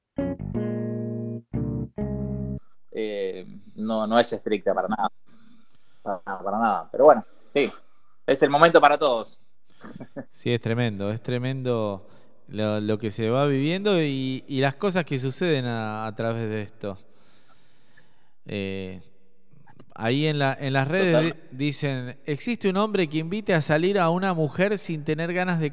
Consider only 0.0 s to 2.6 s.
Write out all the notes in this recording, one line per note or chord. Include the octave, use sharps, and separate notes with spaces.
B1 F2 C#4
G1
A#2 G#3
C2 A#2 D3
C2 G#3